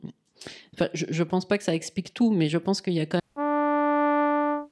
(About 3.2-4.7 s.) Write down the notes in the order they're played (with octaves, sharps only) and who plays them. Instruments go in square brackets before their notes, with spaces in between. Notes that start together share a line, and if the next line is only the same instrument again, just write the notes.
[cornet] D4